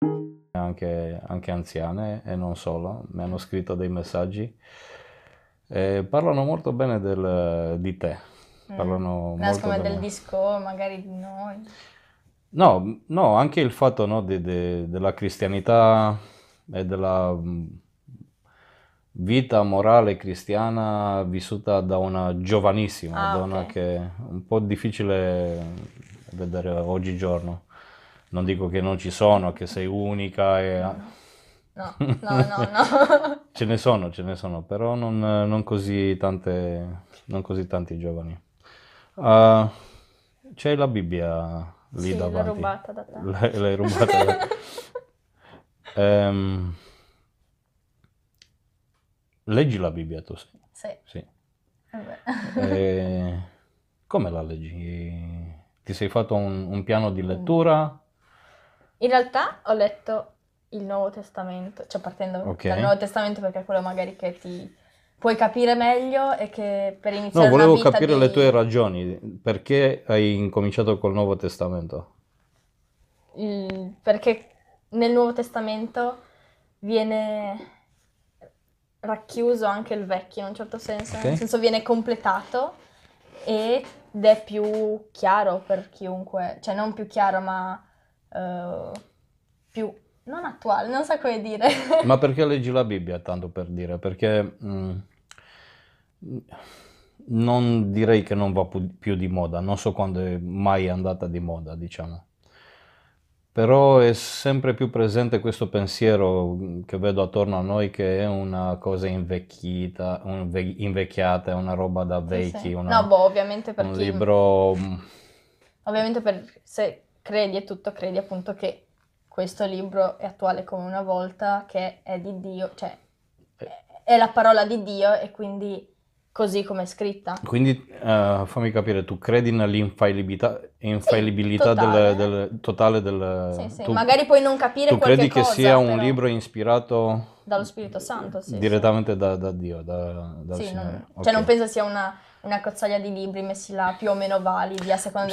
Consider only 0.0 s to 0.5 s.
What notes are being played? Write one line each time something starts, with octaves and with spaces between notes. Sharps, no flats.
D#3 G#4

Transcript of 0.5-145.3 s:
anche, anche anziane e non solo, mi hanno scritto dei messaggi e parlano molto bene del- di te. Parlano molto Nascono bene. del disco, magari di noi. No, no, anche il fatto no, de- de- della cristianità e della mh, vita morale cristiana vissuta da una giovanissima Ah, donna ok. che è un po' difficile vedere oggigiorno. Non dico che non ci sono, che sei unica, e... No, no, no, no. ce ne sono, ce ne sono, però non, non così tante, non così tanti giovani. Ah, c'è la Bibbia lì Sì, l'ho davanti. rubata da te. L'hai, l'hai rubata da- Ehm, leggi la Bibbia tu, sì. Sì, sì. E come la leggi? Ti sei fatto un, un piano di lettura? In realtà ho letto il Nuovo Testamento, cioè partendo Ok. dal Nuovo Testamento perché è quello magari che ti puoi capire meglio e che per No, iniziare una volevo capire di- le tue ragioni. Perché hai incominciato col Nuovo Testamento? il- perché nel Nuovo Testamento viene racchiuso anche il vecchio in un certo senso, Ok. nel senso viene completato ed è più chiaro per chiunque, cioè non più chiaro ma eh, più non attuale, non so come dire. Ma perché leggi la Bibbia, tanto per dire? Perché mm, non direi che non va più di moda, non so quando è mai andata di moda, diciamo. Però è sempre più presente questo pensiero mm, che vedo attorno a noi che è una cosa invecchita, un ve- invecchiata, è una roba da Sì, vecchi, sì. una- No, boh, ovviamente per un chi libro... mm, Ovviamente per se credi e tutto, credi appunto che questo libro è attuale come una volta, che è di Dio, cioè è- è la parola di Dio e quindi così come è scritta. Quindi eh, fammi capire, tu credi nell'infaillibilità infallibilità totale. del, del- totale del... Sì, sì, tu- magari puoi non capire Tu credi che cosa, sia un però libro ispirato dallo Spirito Santo, sì, sì. direttamente da, da Dio, da- dal Sì, Signore? non, Ok. cioè non penso sia una, una cozzaglia di libri messi là più o meno validi a seconda